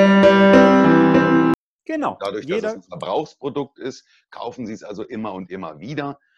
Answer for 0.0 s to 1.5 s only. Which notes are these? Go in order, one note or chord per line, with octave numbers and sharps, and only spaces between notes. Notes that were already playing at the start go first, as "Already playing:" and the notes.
Already playing: G3
G3
C4
E3
C4